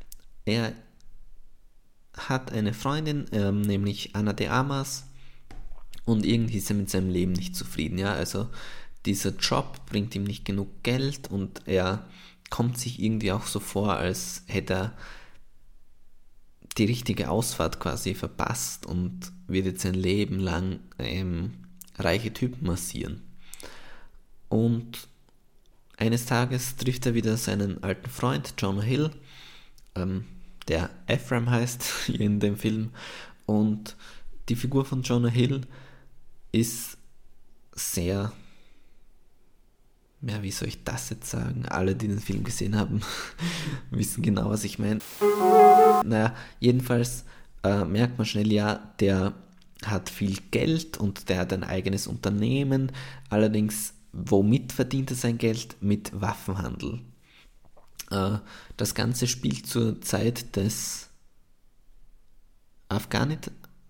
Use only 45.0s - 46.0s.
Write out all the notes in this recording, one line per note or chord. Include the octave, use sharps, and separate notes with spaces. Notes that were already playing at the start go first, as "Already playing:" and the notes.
G#3 G#4
F#3 F#4
A4
G#3 G#4
G#3
A4
G#3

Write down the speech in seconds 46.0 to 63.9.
Naja, jedenfalls äh, merkt man schnell, ja, der hat viel Geld und der hat ein eigenes Unternehmen. Allerdings, womit verdient er sein Geld? Mit Waffenhandel. Äh, das Ganze spielt zur Zeit des Afghanistan,